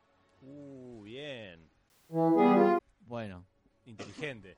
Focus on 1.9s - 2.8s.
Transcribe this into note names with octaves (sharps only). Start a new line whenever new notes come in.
E3
G3 B3 G#4
F4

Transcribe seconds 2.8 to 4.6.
Bueno, Inteligente.